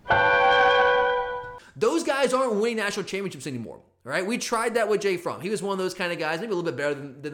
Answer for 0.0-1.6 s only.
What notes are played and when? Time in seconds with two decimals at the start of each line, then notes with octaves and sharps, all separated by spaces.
0.10 B4 C#5 F5 G5 A5 F#6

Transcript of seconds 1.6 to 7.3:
Those guys aren't winning national championships anymore. All right, we tried that with Jake Fromm. He was one of those kind of guys, maybe a little bit better than, than